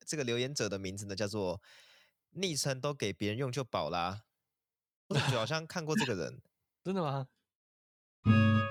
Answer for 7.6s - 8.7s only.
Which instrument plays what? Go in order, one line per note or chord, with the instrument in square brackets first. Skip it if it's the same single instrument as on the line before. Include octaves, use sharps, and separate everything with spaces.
[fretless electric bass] G#2 C3 A3 [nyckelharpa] C#5 D#6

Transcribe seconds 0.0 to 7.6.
这个留言者的名字呢叫做昵称都给别人用就饱啦。我感觉好像看过这个人。真的吗？